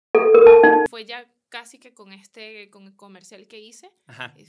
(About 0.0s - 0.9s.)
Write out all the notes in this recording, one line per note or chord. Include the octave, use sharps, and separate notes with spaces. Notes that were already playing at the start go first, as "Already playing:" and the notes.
A4
A#4
A5
D#4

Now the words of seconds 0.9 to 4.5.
fue ya casi que con este, con el comercial que hice, Ajá.